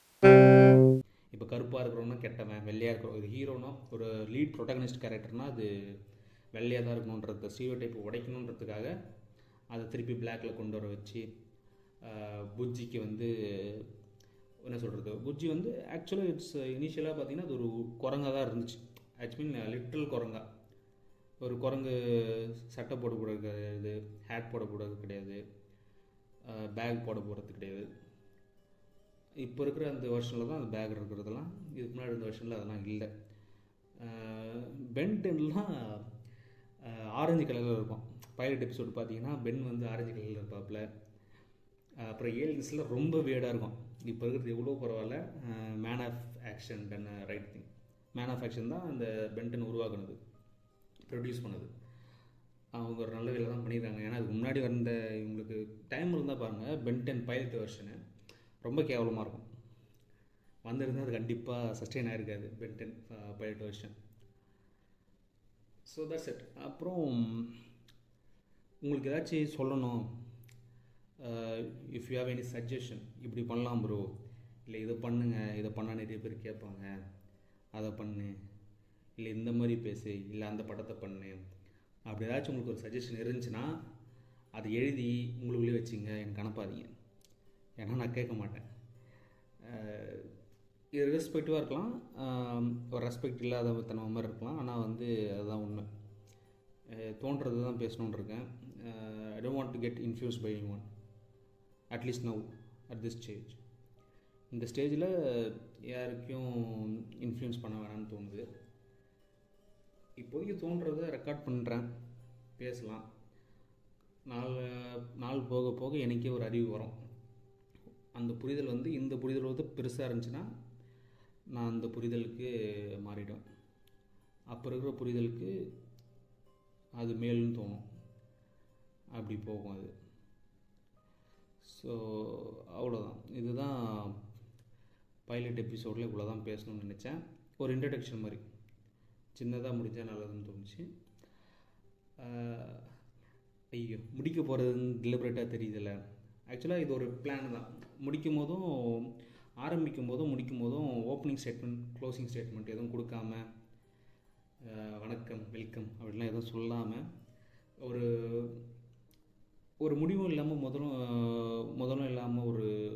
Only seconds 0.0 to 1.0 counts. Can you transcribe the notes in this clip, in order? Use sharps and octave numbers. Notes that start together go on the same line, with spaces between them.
C3 G3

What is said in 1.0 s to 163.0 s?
இப்போ கருப்பாக இருக்கிறவனா கெட்டவன் வெள்ளையாக இருக்கிறோம் ஒரு ஹீரோனா ஒரு லீட் ப்ரொட்டகனிஸ்ட் கேரக்டர்னா அது வெள்ளையாக தான் இருக்கணுன்றத ஸ்டீரியோ டைப் உடைக்கணுன்றதுக்காக அதை திருப்பி பிளாக்ல கொண்டு வர வச்சு புஜ்ஜிக்கு வந்து என்ன சொல்கிறது புஜ்ஜி வந்து ஆக்சுவலாக இட்ஸ் இனிஷியலாக பார்த்தீங்கன்னா அது ஒரு குரங்காக தான் இருந்துச்சு. ஆக்சுவலி லிட்டில் குரங்கா. ஒரு குரங்கு சட்டை போடக்கூடாது கிடையாது ஹேட் போடக்கூடாது கிடையாது பேக் போட போகிறது கிடையாது. இப்போ இருக்கிற அந்த வருஷனில் தான் அந்த பேக் இருக்கிறதெல்லாம் இதுக்கு முன்னாடி இருந்த வருஷனில் அதெல்லாம் இல்லை. பென்டென்லாம் ஆரஞ்சு கலரில் இருக்கும். பைலட் எபிசோடு பார்த்தீங்கன்னா பென் வந்து ஆரஞ்சு கலரில் இருப்பாப்புல. அப்புறம் ஏலியன்ஸில் ரொம்ப வேடாக இருக்கும். இப்போ இருக்கிறது எவ்வளோ பரவாயில்ல. Man of action Ben right thing man of action தான் அந்த பென்டன் உருவாக்குனது. ப்ரொடியூஸ் பண்ணது. அவங்க ஒரு நல்ல வேலை தான் பண்ணியிருக்காங்க ஏன்னா அதுக்கு முன்னாடி வந்த இவங்களுக்கு டைம் இருந்தால் பாருங்கள் பென்டென் பயிலத்து வருஷனு ரொம்ப கேவலமாக இருக்கும். வந்திருந்தால் அது கண்டிப்பாக சஸ்டெயின் ஆகிருக்காது pentene pilot version so that's it அப்புறம் உங்களுக்கு ஏதாச்சும் சொல்லணும்? If you have any suggestion இப்படி பண்ணலாம் ப்ரோ இல்லை இதை பண்ணுங்க இதை பண்ணால் நிறைய பேர் கேட்பாங்க. அதை பண்ணு. இல்லை இந்த மாதிரி பேசு இல்லை அந்த படத்தை பண்ணு. அப்படி ஏதாச்சும் உங்களுக்கு ஒரு சஜஷன் இருந்துச்சுன்னா அதை எழுதி உங்களுக்குள்ளே வச்சுங்க எனக்கு அனுப்பாதீங்க ஏன்னா நான் கேட்க மாட்டேன். இது ரெஸ்பெக்டிவாக இருக்கலாம் ஒரு ரெஸ்பெக்ட் இல்லாத தன மாதிரி இருக்கலாம். ஆனால் வந்து அதுதான் உண்மை. தோன்றது தான் பேசணுன்னு இருக்கேன். I don't want to get infused by anyone at least now at this stage இந்த ஸ்டேஜில் யாருக்கும் இன்ஃப்ளூயன்ஸ் பண்ண வேணாம்னு தோணுது. இப்போதைக்கு தோன்றதை ரெக்கார்ட் பண்ணுறேன் பேசலாம். நாள் நாள் போக போக எனக்கே ஒரு அறிவு வரும். அந்த புரிதல் வந்து இந்த புரிதல் வந்து பெருசாக இருந்துச்சுன்னா நான் அந்த புரிதலுக்கு மாறிடும். அப்போ இருக்கிற புரிதலுக்கு அது மேலும் தோணும். அப்படி போகும் அது. ஸோ அவ்வளோதான் இதுதான் பைலட் எபிசோடில் இவ்வளோ தான் பேசணும்னு நினச்சேன். ஒரு இன்ட்ரடக்ஷன் மாதிரி. சின்னதாக முடிஞ்சால் நல்லதுன்னு தோணுச்சு. ஐயோ முடிக்க போகிறதுன்னு டெலிபரேட்டாக தெரியுதில்ல. ஆக்சுவலாக இது ஒரு பிளான் தான். முடிக்கும் போதும் ஆரம்பிக்கும் போதும் முடிக்கும் போதும் ஓப்பனிங் ஸ்டேட்மெண்ட் க்ளோசிங் ஸ்டேட்மெண்ட் எதுவும் கொடுக்காம வணக்கம் வெல்கம் அப்படிலாம் எதுவும் சொல்லாமல் ஒரு ஒரு முடிவும் இல்லாமல் முதலும் முதலும் இல்லாமல் ஒரு